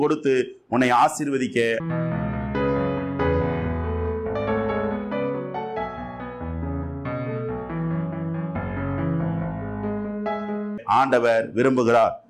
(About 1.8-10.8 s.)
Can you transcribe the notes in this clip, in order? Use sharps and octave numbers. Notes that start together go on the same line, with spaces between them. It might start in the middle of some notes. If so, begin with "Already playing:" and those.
Already playing: E3 E4
B2
C#2
C#2
C#3 G#4 B4
F#2
C#3
E2 G#4 B4
E1
E1
A3
A3
G#1
D5
D2 A4 C#5
G#3 A4 C#5
B3
C#3 B4 D5
F#3
A3 F#5 A5
B1 E5 G#5
B1
B3
E2
C#3
C#3
B2
A3
B1
E3
F#2
E3
F#2
F#1
C#3
E3
G#1
G#1
G#3
G#3
G#3
G#3 E5 G#5
G#3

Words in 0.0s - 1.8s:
கொடுத்து உன்னை ஆசீர்வதிக்க